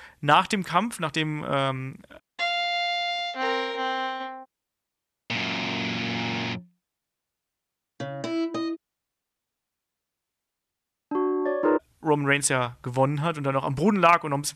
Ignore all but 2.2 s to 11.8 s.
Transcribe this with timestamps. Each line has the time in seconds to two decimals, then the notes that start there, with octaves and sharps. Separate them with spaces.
2.39 F5
3.36 C4 A#4
3.76 C4
5.30 F#2 A#2
8.00 C#3
8.24 E4
8.54 D#5
11.11 D4 F#4
11.46 C#5 D5
11.63 D#4 F4 G#4 A#4 B4 A#5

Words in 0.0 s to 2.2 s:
nach dem Kampf, nachdem ähm,